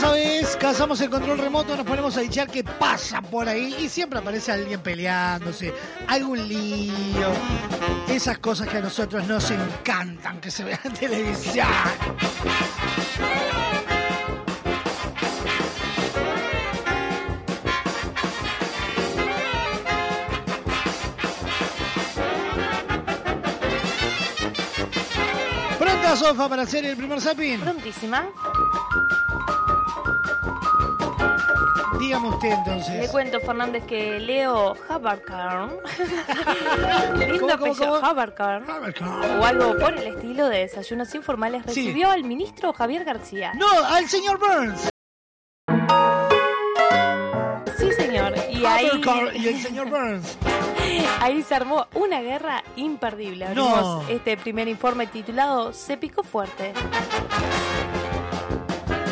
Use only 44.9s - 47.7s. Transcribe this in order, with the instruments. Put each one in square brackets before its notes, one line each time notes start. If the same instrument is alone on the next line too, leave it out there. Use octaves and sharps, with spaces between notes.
[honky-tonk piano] E3 A3 A#3
[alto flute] C#5 [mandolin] A#5 D#6
[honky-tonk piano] G#4 C#6 D#7 [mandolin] B4
[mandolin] A#4 E5 [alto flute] F5
[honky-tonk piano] G2 [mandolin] B4 C#5
[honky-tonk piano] B1 [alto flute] A3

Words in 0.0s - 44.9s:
sabés, cazamos el control remoto, nos ponemos a dichar qué pasa por ahí y siempre aparece alguien peleándose, algún lío, esas cosas que a nosotros nos encantan que se vean en televisión. ¿Pronta, Sofa, para hacer el primer zapping? Prontísima. Dígame usted Le entonces. cuento, Fernández, que Leo Haberkarn, lindo ¿Cómo, cómo, apellido, cómo? Haberkarn, o algo por el estilo de desayunos informales, Sí. recibió al ministro Javier García. No, al señor Burns.